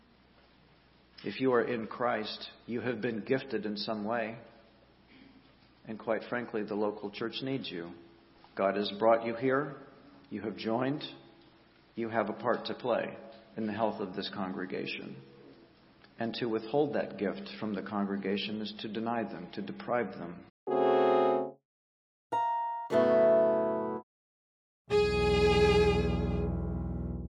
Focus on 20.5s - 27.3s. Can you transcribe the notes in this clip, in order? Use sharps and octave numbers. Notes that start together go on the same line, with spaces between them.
C#3 A3 C4 F#4 G#4
F5 A#5
F#2 A2 C#3 A3 B3 E4
B1 E2 G#4